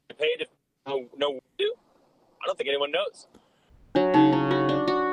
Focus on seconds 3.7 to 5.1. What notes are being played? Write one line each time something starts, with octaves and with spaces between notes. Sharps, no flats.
F#3 D4
C#3 D#4
C#4 E4
F4 F#4
D4
F#4